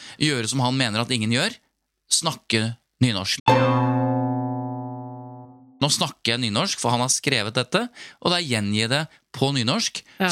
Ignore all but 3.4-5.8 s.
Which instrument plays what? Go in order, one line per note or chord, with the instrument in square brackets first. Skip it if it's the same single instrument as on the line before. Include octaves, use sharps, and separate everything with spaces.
[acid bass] B2 [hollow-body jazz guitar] C4 C5 A5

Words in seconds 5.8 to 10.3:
Nå snakker jeg nynorsk, for han har skrevet dette, og da gjengir jeg det på nynorsk, Ja.